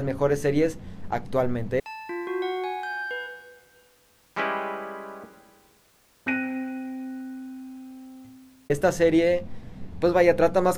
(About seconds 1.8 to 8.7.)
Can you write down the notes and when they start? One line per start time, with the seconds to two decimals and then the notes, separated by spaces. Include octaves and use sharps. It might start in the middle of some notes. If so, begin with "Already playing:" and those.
1.86 A5
2.09 F4
2.27 F#4
2.42 F#5
2.64 G#5
2.83 G6
3.11 B4
4.36 G3 G#3 C#4 E4 G4 B4
6.26 C4 F#6 A#6 D#7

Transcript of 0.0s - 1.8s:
mejores series actualmente.